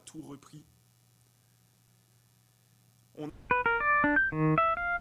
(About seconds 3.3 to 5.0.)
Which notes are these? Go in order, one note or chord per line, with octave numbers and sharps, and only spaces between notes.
B4
A#4
D5
D4
G6
D#3
E5
F5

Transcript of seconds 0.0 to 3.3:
tout repris? On